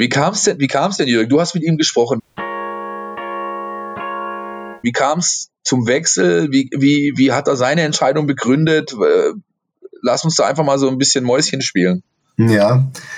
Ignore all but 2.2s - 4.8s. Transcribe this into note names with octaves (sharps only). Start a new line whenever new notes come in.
G#3 F4 A#4 C#5
G#3 F4 A#4 C#5
G#3 F4 A#4 C#5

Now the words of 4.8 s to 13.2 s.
Wie kam es zum Wechsel? Wie, wie, wie hat er seine Entscheidung begründet? Äh, lass uns da einfach mal so ein bisschen Mäuschen spielen. Ja.